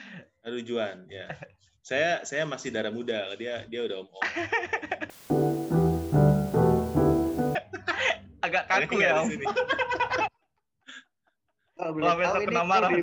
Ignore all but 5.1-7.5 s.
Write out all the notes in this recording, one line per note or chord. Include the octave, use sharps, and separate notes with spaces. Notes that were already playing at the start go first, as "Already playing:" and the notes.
D3 B3 E4 G4
E2 E3 B3 E4 G4
D2 D3 G3
E2 B2 A3 G4 B4
D2 D3 B3 E4 G4
D3 B3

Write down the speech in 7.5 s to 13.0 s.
Agak kaku ya Om. Kalau boleh Wah, tahu besok ini kena marah Pro nih.